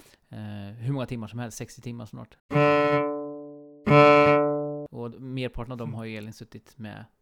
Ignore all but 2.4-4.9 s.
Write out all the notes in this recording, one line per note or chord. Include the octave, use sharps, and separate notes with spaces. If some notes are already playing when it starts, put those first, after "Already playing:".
D3
D3